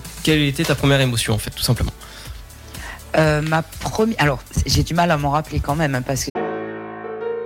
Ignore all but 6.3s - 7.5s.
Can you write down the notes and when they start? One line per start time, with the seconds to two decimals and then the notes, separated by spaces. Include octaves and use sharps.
6.35 A1 A2 A3 F#4
7.04 A4
7.21 A#4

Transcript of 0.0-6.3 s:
Quelle était ta première émotion en fait, tout simplement? Euh, ma première, alors j'ai du mal à m'en rappeler quand même hein, parce que